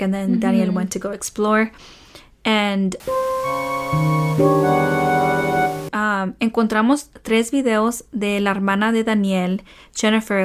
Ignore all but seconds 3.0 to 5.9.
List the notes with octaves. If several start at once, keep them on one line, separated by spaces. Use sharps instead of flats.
C5
C#3 C#6
D#3
D4 G4 C#5
E2 G3 F#5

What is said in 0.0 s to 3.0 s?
and then Daniel mm-hmm. went to go explore. And